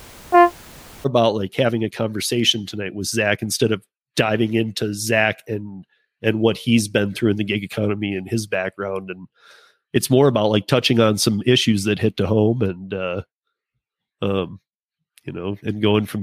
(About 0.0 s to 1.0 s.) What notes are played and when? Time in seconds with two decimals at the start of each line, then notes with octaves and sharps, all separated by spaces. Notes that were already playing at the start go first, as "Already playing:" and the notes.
0.33 F4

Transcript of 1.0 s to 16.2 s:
about like having a conversation tonight with Zach instead of diving into Zach and and what he's been through in the gig economy and his background. And it's more about like touching on some issues that hit to home and uh um you know and going from